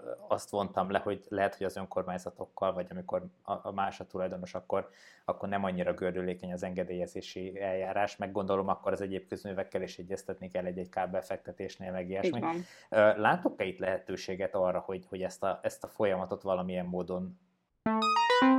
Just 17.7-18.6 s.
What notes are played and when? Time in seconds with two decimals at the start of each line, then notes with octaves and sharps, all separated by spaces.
17.86 A3
18.02 D#6
18.16 A#5
18.30 B4
18.42 C4